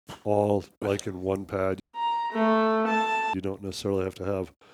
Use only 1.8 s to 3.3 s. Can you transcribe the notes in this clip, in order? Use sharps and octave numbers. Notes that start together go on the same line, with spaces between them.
A#5
A3
A5